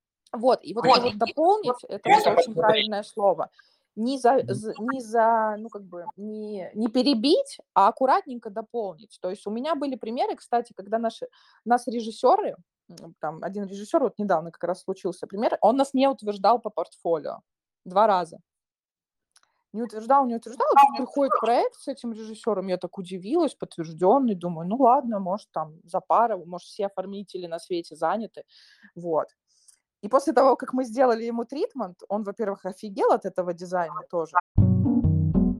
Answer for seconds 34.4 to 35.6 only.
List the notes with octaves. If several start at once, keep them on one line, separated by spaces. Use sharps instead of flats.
G2 B2 F#3
A#3 B3 C#4 D4
F#2 D#3
E1 F#3 G#3 B3